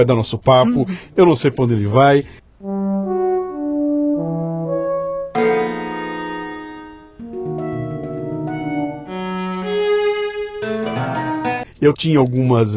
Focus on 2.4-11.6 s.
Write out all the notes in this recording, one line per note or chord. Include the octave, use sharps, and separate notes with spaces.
G3
F#4
D4
E3
C#5
F3 A#3 B3 D#4 G#4 A4 F#5
A#3
F#4
D#3
E5
B2
D3
E5
D#4
D#3
F#5
D4
D4
F#3
G#4
A3
E2 D5
C3 D#3 F3
D#4
B3